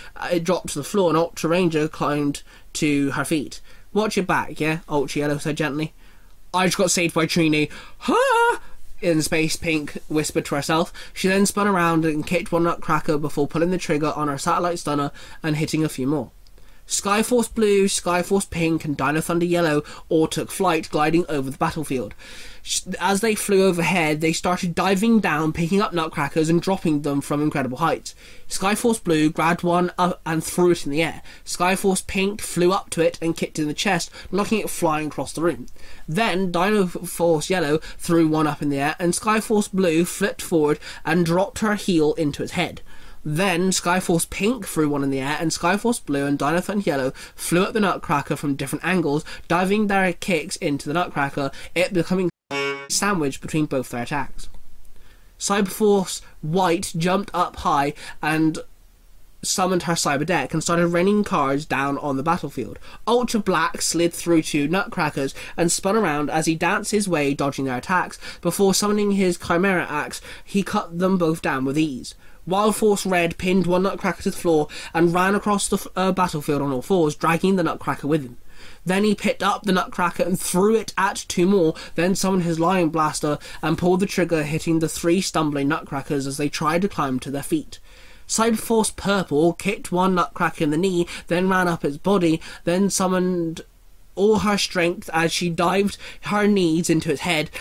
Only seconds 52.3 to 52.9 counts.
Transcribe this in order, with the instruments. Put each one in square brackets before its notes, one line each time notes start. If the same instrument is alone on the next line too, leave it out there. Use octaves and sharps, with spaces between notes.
[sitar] C#3